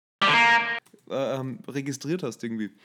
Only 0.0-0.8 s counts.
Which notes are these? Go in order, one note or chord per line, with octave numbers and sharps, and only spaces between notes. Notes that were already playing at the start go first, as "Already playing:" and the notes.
G3
D3
A#3